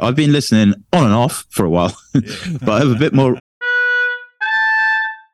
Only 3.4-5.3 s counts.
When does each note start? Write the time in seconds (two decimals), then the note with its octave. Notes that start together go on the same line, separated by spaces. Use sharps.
3.62 B4
4.42 A5 G6